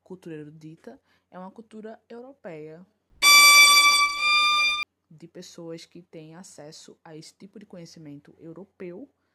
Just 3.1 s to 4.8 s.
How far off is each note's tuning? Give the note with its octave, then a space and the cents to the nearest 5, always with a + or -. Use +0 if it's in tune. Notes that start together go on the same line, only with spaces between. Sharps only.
D6 -20
D6 +30